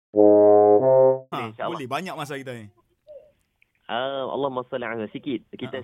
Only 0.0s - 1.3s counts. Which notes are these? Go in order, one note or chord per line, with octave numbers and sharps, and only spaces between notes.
G#2
C3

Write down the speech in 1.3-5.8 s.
boleh insyaallah. Boleh banyak masa kita ni. Uh, Allahumma salli ala sikit kita Ha.